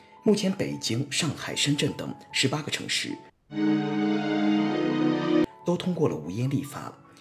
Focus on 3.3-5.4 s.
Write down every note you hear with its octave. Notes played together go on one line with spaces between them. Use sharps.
D3 G#3 D#4 F#5
F5
D3 F3 B3 D#4 D#5
D5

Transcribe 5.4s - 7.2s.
都通过了无烟立法，